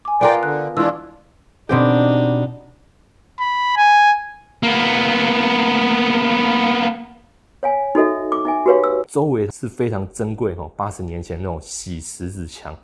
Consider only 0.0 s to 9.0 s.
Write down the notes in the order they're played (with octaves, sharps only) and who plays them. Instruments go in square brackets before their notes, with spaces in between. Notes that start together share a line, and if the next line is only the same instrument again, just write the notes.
[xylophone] G#5 D6
[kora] B3 F4 A#4 [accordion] D5 G5
[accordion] D3 [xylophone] F#6
[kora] E3 C#4 [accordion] G#3 D4 F4 [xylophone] E6
[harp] B2 C4 G4 [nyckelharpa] D4 D#4
[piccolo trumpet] B5
G#5
[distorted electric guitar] A#3 B3
[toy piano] C#5 F5 G#5
D#4 F#4 A4 D#5 E5
D6
D#4 E5 G#5
F#4 G4 B4 C#5 F5
E6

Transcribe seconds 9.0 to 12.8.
周围是非常珍贵哦，八十年前那种洗石子墙。